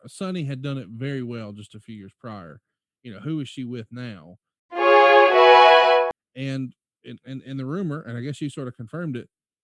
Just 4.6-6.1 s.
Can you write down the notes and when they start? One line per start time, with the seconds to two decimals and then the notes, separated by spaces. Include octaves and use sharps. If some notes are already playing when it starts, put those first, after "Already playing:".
4.75 F4 G#4 C#5
5.31 F#4 B4 E5 G#5